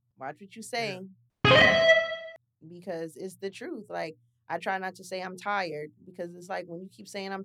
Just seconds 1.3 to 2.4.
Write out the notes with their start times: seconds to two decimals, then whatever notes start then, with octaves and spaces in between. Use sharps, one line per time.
1.45 G#4
1.51 C5
1.56 D#5
1.62 E5